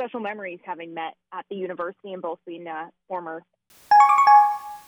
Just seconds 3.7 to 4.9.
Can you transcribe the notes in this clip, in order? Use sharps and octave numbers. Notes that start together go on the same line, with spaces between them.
G#5
C#6
D6
C#6
G#5